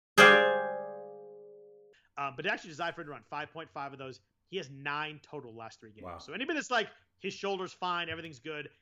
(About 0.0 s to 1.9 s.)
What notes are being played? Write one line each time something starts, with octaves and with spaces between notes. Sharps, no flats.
G#4 C5 D5 F5 G5 G#5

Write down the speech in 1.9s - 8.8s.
Um, but actually designed for him to run 5.5 of those. He has nine total last three games. Wow. So anybody that's like his shoulder's fine, everything's good.